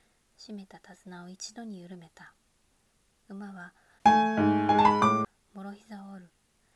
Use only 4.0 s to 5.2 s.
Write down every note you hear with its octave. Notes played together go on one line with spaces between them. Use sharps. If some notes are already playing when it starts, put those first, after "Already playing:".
A3 G#5
G#2
G#3 G#5
A5
B5
A2 D6